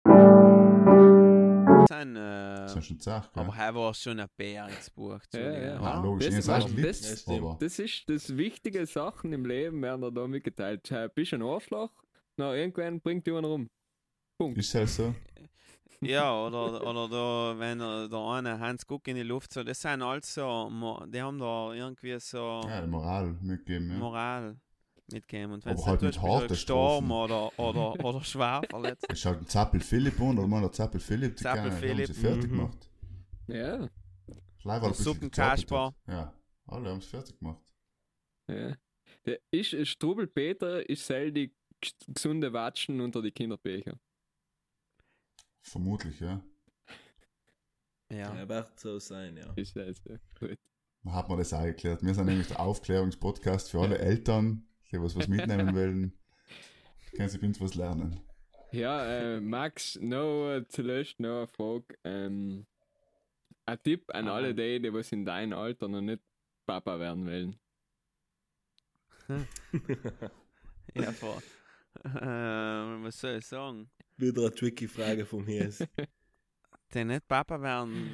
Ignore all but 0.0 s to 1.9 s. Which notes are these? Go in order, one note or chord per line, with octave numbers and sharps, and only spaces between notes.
A2 E3 G3 D4
G3 D4 G4
C#3 F#3 A3 C#4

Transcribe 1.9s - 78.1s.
sind. Äh, Das ist schon gell? aber er war schon ein Bär ins Buch. Ja, ja. Ja, logisch, Das- das- Lied, das- aber Das ist das wichtige Sachen im Leben, werden da, da mitgeteilt. Bist ein Arschloch? Na, irgendwann bringt die einen rum. Punkt. ist halt so. Ja, oder, oder da, wenn er- der eine Hans Guck in die Luft so, das sind alles so, mo- die haben da irgendwie so Ja, Moral mitgeben, ja. Moral mitgegeben. Und wenn es halt nicht mit harten gestorben oder, oder, oder schwer verletzt. Ich schaut den Zappel Philipp an, oder mal der Zappel Philipp, die Zappel Zappel haben Philipp, sie fertig mhm. gemacht. Ja, Leider ein Suppenkasper. Ja, alle haben es fertig gemacht. ja. Der ist, ein Strubel Peter ist selten gesunde Watschen unter die Kinderbecher. Vermutlich, ja. Ja. Ja, wird so sein, ja. Ist so. Gut. Dann hat man das auch geklärt. Wir sind nämlich der Aufklärungspodcast für alle Eltern, die was, was mitnehmen wollen. Können sie uns was lernen. Ja, äh, Max, noch zuletzt noch eine Frage. Ähm, ein Tipp an Ah. alle die, die was in deinem Alter noch nicht Papa werden wollen. Ja, vor. Ähm, was soll ich sagen? Wieder eine tricky Frage von mir. Die nicht Papa werden